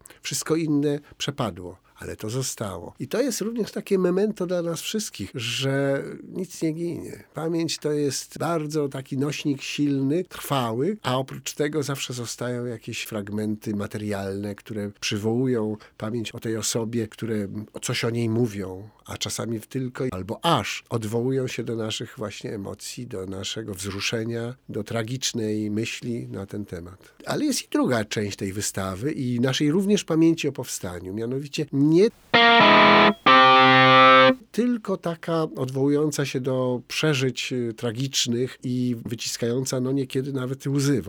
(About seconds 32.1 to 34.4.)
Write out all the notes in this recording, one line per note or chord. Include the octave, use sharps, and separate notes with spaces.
A#3
G#3 E4
C4 G4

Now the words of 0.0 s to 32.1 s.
Wszystko inne przepadło ale to zostało. I to jest również takie memento dla nas wszystkich, że nic nie ginie. Pamięć to jest bardzo taki nośnik silny, trwały, a oprócz tego zawsze zostają jakieś fragmenty materialne, które przywołują pamięć o tej osobie, które coś o niej mówią, a czasami tylko albo aż odwołują się do naszych właśnie emocji, do naszego wzruszenia, do tragicznej myśli na ten temat. Ale jest i druga część tej wystawy i naszej również pamięci o powstaniu, mianowicie nie